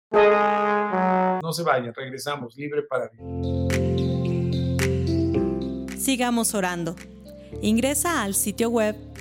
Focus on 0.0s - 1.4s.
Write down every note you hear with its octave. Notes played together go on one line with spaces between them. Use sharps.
G#3 G#4 A4 D#5
F#3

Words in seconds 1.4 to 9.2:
No se vayan, regresamos, libre para vivir. Sigamos orando. Ingresa al sitio web